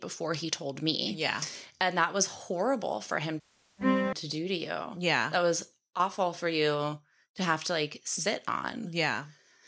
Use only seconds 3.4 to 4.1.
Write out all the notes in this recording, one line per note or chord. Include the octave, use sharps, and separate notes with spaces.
G3 C4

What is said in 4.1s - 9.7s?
to do to you. Yeah, that was awful for you to have to like sit on. Yeah.